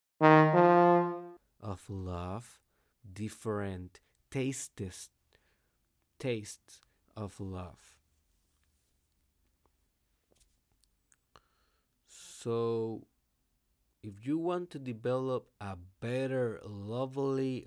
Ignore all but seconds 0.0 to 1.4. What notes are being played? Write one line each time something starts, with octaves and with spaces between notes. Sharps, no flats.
D#3
F3